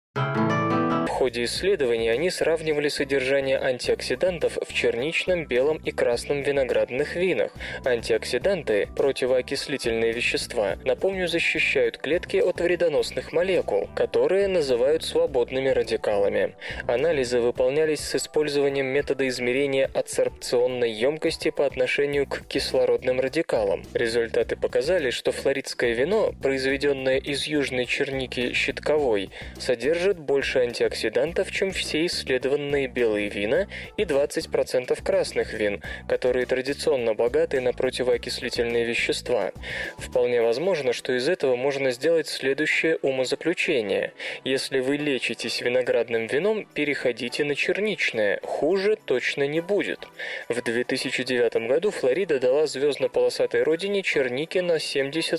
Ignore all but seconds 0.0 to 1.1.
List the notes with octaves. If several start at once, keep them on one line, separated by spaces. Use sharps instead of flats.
C#3 E4 G5
A2 E3
D5
B3 G4 E5
C#4 E4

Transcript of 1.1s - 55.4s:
ходе исследований они сравнивали содержание антиоксидантов в черничном, белом и красном виноградных винах. Антиоксиданты– противоокислительные вещества, напомню, защищают клетки от вредоносных молекул, которые называют свободными радикалами. Анализы выполнялись с использованием метода измерения адсорбционной емкости по отношению к кислородным радикалам. Результаты показали, что флоридское вино, произведенное из южной черники щитковой, содержит больше антиоксидантов, чем все исследованные белые вина и 20% красных вин, которые традиционно богаты на противоокислительные вещества. Вполне возможно, что из этого можно сделать следующее умозаключение. Если вы лечитесь виноградным вином, переходите на черничное. Хуже точно не будет. В 2009 году Флорида дала звездно-полосатой родине черники на 70